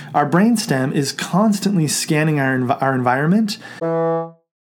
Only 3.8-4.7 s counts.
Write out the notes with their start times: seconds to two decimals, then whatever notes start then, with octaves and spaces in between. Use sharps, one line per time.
3.82 E3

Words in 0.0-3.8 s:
our brainstem is constantly scanning our env- our environment